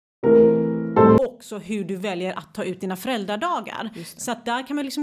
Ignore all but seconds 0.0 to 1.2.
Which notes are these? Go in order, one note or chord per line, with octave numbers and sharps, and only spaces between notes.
E3 A3 C4 A#4
A2 G3 C4 A4 C5